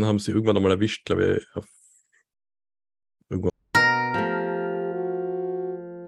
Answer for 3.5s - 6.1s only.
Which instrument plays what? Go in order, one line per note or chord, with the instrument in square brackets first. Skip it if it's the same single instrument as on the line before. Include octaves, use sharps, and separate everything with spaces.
[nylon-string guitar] B2 [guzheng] A#4
[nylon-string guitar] F3 A3 [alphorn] G4
[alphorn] F#4